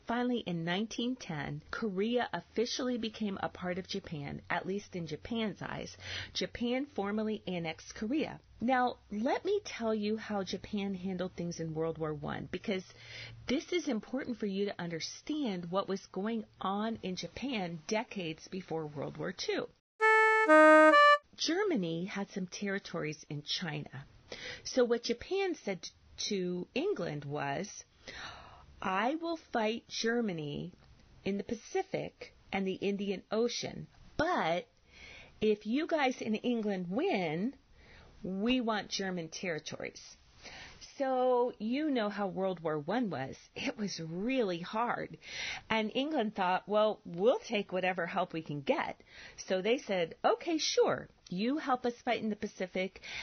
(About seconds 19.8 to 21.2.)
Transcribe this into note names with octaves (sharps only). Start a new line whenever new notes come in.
A4
D#4
D5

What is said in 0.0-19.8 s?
finally in 1910, Korea officially became a part of Japan, at least in Japan's eyes. Japan formally annexed Korea. Now, let me tell you how Japan handled things in World War I, because this is important for you to understand what was going on in Japan decades before World War II.